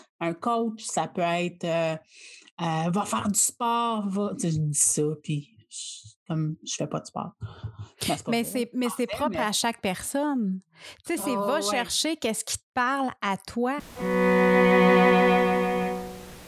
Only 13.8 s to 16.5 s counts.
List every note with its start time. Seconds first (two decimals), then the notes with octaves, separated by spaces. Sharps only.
14.01 F#3 B3